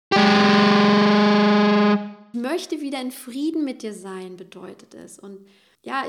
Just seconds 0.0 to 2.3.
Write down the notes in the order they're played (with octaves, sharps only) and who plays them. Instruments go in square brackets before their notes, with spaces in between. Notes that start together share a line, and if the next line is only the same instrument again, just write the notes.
[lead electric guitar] G#3 G4